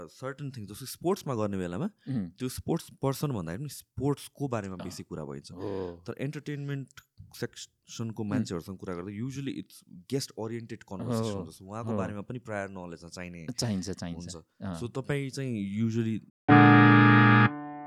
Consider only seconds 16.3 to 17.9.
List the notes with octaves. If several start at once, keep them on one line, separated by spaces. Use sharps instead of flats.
A#2 D3 G#3 D4